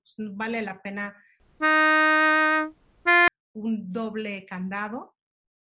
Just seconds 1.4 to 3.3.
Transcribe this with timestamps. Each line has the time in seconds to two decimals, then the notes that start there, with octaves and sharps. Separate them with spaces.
1.63 D#4
3.07 F4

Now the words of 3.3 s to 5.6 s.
un doble candado